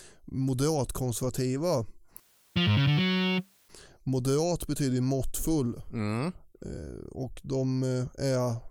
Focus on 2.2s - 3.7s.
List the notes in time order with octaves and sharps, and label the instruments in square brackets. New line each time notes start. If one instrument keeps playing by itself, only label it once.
[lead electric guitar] F3
G#2
C#3
D3
F#3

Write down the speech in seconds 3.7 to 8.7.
Moderat betyder måttfull Mm. eh, och de eh, är